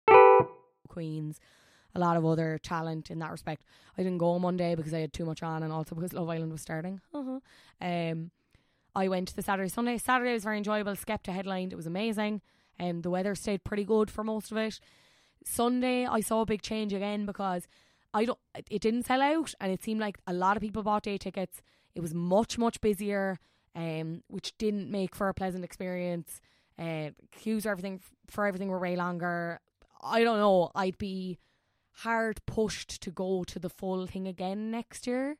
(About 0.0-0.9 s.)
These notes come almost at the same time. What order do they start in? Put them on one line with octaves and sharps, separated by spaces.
A4 G4 B4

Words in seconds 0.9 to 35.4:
Queens, a lot of other talent in that respect. I didn't go on Monday because I had too much on, and also because Love Island was starting. Um, I went to the Saturday Sunday. Saturday was very enjoyable. Skepta headlined. It was amazing. And the weather stayed pretty good for most of it. Sunday I saw a big change again because I don't it didn't sell out and it seemed like a lot of people bought day tickets. It was much, much busier, um, which didn't make for a pleasant experience. Uh, queues for everything for everything were way longer. I don't know. I'd be hard pushed to go to the full thing again next year.